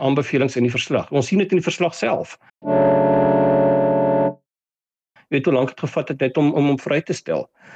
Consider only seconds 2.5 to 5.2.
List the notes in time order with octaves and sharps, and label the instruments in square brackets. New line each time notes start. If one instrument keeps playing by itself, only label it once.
[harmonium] C#3 F#3 A3 D4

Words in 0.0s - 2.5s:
aanbevelings in die verslag. Ons sien dit in die verslag self.